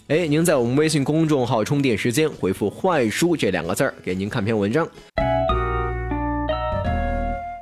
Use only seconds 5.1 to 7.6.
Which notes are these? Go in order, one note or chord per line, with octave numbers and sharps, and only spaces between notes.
B1 C#4 E5 F#5 G#5
A#1 F#4 G4 A#4 D#6
D4
D#5 F#5 A#5 E6
G1 F#2 D5
D#1 B3 C#5 F5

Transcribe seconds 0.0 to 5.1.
哎，您在我们微信公众号“充电时间”回复“坏书”这两个字儿，给您看篇文章。